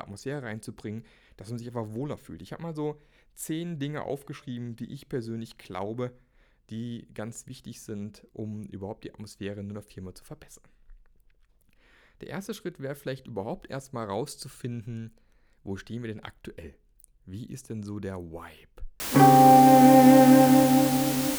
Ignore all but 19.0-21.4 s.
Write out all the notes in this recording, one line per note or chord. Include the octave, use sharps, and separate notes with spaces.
C#3 C4 D4 G4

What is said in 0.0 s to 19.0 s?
Atmosphäre reinzubringen, dass man sich einfach wohler fühlt? Ich habe mal so zehn Dinge aufgeschrieben, die ich persönlich glaube, die ganz wichtig sind, um überhaupt die Atmosphäre in einer Firma zu verbessern. Der erste Schritt wäre vielleicht überhaupt erstmal rauszufinden, wo stehen wir denn aktuell? Wie ist denn so der Vibe